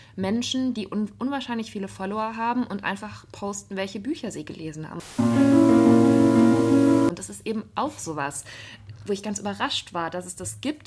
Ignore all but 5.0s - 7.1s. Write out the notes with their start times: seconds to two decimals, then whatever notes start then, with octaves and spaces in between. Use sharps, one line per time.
5.18 A#2
5.35 C#4
5.52 E4
5.69 A#3
5.85 A#2
6.02 C#4
6.19 E4
6.36 A#3
6.53 A#2
6.69 C#4
6.86 E4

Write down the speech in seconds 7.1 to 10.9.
Und das ist eben auch sowas wo ich ganz überrascht war, dass es das gibt.